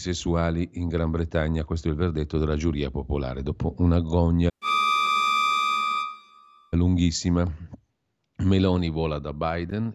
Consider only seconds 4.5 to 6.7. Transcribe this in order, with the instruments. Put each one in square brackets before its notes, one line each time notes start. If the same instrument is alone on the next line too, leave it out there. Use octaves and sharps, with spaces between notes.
[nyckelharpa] D6 D#6